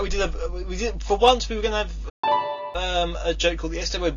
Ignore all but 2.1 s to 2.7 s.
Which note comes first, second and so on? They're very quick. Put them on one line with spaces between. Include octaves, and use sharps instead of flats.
A5 D5 B5